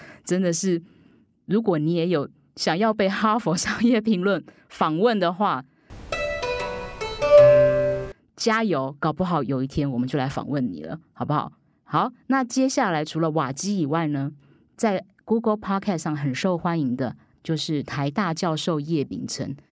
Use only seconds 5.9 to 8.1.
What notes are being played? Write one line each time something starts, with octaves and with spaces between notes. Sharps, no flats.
E5
B4
F#3
A4
D4
C3